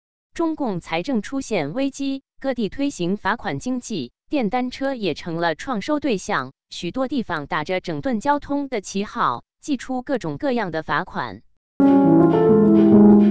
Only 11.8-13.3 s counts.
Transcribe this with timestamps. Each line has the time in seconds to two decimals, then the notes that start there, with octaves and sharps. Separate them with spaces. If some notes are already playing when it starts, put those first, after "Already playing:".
Already playing: G3 C#4
11.89 F4
12.04 E3
12.19 F4
12.33 A4
12.49 G#3
12.63 E4
12.78 G4
12.92 G#3
13.07 F4